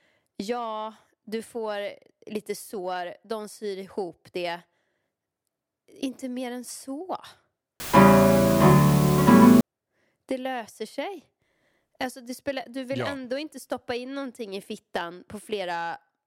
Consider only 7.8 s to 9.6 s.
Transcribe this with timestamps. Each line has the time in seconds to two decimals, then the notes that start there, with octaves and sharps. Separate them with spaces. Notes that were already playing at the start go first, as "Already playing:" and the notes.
7.93 E2 C#3 E3 G3 C#4
8.60 D2 D3 F#3
9.18 C#4
9.27 A2 E3 G3 B3
9.42 B3